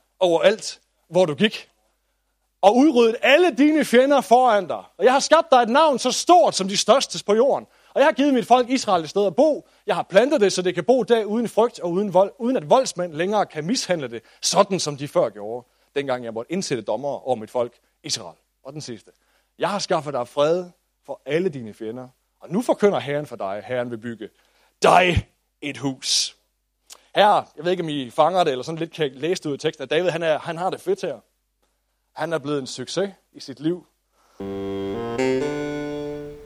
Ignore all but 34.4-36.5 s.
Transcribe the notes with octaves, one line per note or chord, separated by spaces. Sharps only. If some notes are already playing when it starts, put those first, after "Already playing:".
Already playing: G2
A#2
C3
D3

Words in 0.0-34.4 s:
overalt, hvor du gik. Og udryddet alle dine fjender foran dig. Og jeg har skabt dig et navn så stort som de største på jorden. Og jeg har givet mit folk Israel et sted at bo. Jeg har plantet det, så det kan bo der uden frygt og uden vold, uden at voldsmænd længere kan mishandle det, sådan som de før gjorde, dengang jeg måtte indsætte dommer over mit folk Israel. Og den sidste. Jeg har skaffet dig fred for alle dine fjender, og nu forkynder Herren for dig, Herren vil bygge dig et hus. Her, jeg ved ikke, om I fanger det, eller sådan lidt kan læse det ud i teksten, at David han, er, han har det fedt her. Han er blevet en succes i sit liv.